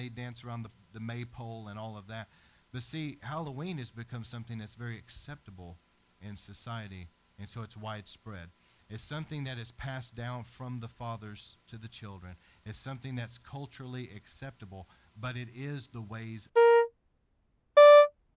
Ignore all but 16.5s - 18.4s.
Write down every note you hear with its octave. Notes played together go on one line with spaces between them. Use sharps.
A#4
D5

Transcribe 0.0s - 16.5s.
they dance around the, the maypole and all of that. But see, Halloween has become something that's very acceptable in society, and so it's widespread. It's something that is passed down from the fathers to the children. It's something that's culturally acceptable, but it is the ways